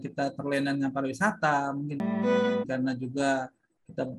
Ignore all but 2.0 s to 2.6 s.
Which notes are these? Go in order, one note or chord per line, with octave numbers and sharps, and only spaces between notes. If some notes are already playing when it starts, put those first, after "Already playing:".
Already playing: A2 G3
B3 B4